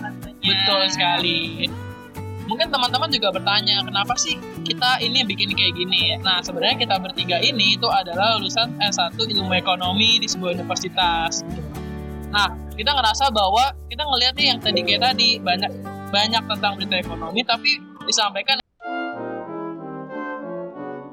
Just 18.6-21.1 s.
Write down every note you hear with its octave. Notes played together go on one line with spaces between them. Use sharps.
C4 E4 A4 D5 F5
A#2 G3 C4 D#4
E3 G#3 C#4 E4
D#3 G3 C4
A3 D4 F#4 A4 C5
F3 A3 C#4
C#3 F#3 B3 D4 F#4